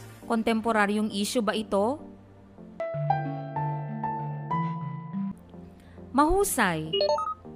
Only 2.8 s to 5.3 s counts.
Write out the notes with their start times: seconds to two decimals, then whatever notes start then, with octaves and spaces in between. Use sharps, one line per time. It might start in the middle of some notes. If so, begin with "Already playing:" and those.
Already playing: E5
2.94 D3
3.10 G5
3.25 C#4
3.56 D3 A5
3.88 A3
4.03 A5
4.19 D3
4.50 E3 B5
4.81 C#3
5.13 G3